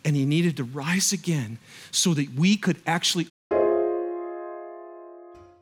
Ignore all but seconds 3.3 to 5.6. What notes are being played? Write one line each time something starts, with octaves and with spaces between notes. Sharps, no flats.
F4 G#4 C5 C#5 D#5 E5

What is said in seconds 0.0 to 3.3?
and he needed to rise again so that we could actually